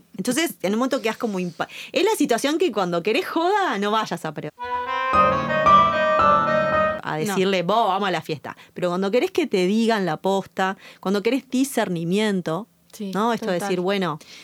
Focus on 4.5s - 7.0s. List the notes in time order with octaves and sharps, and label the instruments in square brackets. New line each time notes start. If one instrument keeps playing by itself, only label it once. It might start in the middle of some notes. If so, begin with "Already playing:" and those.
[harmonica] B3 B4
C4 C5
[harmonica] C4 C5 [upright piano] D#6
[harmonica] C#4 C#5
D#4 D#5
[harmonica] E4 E5 [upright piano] D6
[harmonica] D#4 D#5
[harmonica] D4 D5 [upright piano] E6
[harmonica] D#4 D#5
[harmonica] D#4 D#5 [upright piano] D#6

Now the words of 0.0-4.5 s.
Entonces, en un momento quedas como... impa- Es la situación que cuando querés joda, no vayas a,